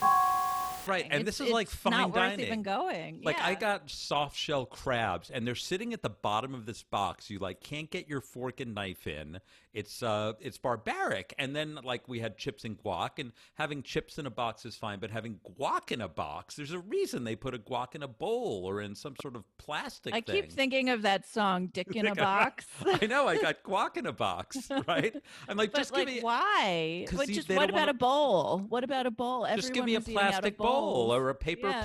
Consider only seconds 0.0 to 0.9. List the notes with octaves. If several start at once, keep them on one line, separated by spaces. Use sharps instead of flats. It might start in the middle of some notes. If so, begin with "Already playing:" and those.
F#5 G5 C6 C#6 G#6